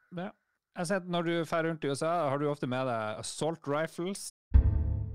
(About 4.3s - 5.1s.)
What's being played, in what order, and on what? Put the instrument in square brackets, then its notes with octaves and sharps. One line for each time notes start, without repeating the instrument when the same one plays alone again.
[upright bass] D2 G#2